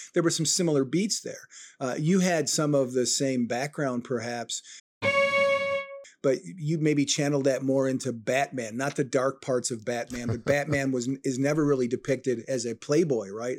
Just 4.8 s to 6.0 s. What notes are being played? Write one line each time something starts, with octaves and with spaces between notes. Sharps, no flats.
C#5